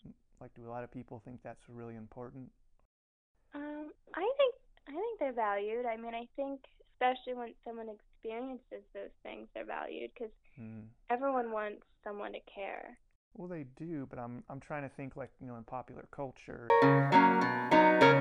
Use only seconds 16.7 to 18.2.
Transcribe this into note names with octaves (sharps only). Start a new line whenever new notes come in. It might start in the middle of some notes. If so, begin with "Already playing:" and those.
Already playing: A#4 C#5
C#3
F#3 A#3 C#4
B2
F#3 B3 D#4
C#3 A#4 C#5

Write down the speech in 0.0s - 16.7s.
Like, do a lot of people think that's really important? Um, I think I think they're valued. I mean, I think especially when someone experiences those things, they're valued because mm. everyone wants someone to care. Well, they do, but I'm I'm trying to think like you know in popular culture,